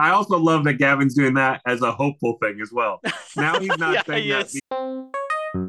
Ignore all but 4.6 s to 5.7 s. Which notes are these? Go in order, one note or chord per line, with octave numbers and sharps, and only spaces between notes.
C4
C#5
D#5
F#2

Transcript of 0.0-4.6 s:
I also love that Gavin's doing that as a hopeful thing as well. Now he's not Yeah, saying he that is.